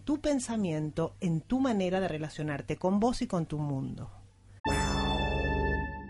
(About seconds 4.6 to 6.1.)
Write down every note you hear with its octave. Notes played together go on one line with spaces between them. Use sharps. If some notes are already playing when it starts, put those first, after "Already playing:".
G1 C#2 A5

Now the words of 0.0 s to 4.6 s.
tu pensamiento, en tu manera de relacionarte con vos y con tu mundo.